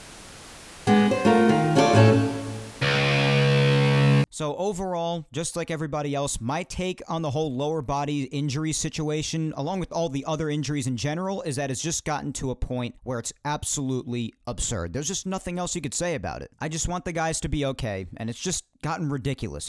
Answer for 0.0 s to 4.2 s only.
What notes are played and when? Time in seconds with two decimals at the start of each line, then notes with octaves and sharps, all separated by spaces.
0.87 G#3 B3 D4
1.11 C5
1.25 A3 F4 A#4
1.49 D#3 F4
1.75 A3 C#4 F4 A4 A#4 D5
1.93 A2 A3 C#4 A4
2.82 C#2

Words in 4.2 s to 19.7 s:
So, overall, just like everybody else, my take on the whole lower body injury situation, along with all the other injuries in general, is that it's just gotten to a point where it's absolutely absurd. There's just nothing else you could say about it. I just want the guys to be okay, and it's just gotten ridiculous.